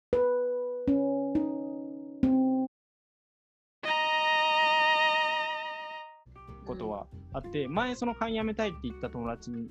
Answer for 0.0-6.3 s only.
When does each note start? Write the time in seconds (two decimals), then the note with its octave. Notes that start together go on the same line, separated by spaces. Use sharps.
0.13 B4
0.88 C#4
1.35 D#4
2.23 C4
3.83 D#5 A#5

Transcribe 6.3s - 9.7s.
ことはあって、前その会員辞めたいって言った友達